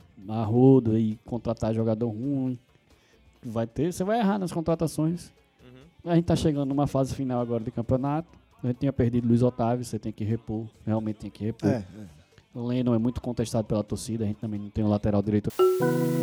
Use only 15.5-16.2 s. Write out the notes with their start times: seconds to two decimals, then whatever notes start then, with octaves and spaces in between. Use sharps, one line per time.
15.59 F#4
15.80 C#3 E3 B3 E4 B4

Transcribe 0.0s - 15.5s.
a rodo e contratar jogador ruim. Vai ter, você vai errar nas contratações. A gente tá chegando numa fase final agora de campeonato. A gente tinha perdido Luiz Otávio, você tem que repor. Realmente tem que repor. É, O Leno é muito contestado pela torcida, a gente também não tem um lateral direito